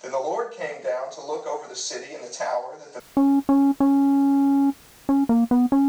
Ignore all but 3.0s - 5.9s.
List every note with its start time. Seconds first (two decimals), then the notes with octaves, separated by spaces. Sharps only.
3.17 C#4
3.49 C#4
3.80 C#4
5.09 C#4
5.29 A#3
5.51 B3
5.72 C#4